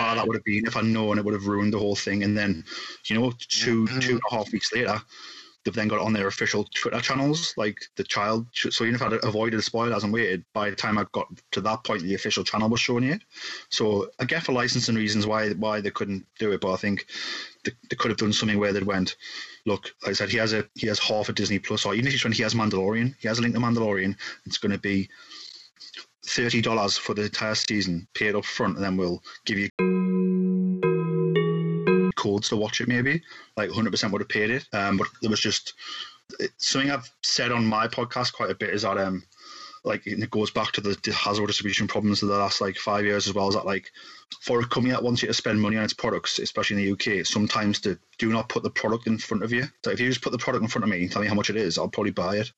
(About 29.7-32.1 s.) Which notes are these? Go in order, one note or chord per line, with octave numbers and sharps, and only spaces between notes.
F#3 F#4 A#4
E3 F#4 A#4
G#4
F#3 F#4 A#4